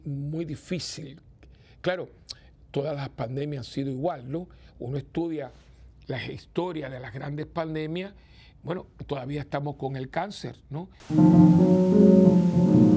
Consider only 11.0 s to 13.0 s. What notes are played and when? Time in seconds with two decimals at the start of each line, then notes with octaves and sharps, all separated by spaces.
11.10 D#3
11.18 F3
11.26 D#3
11.33 F3
11.42 D#3
11.58 F#3
11.92 G#3
11.99 F#3
12.08 G#3
12.24 F3
12.53 F3
12.57 F#3
12.66 G#2
12.73 A#2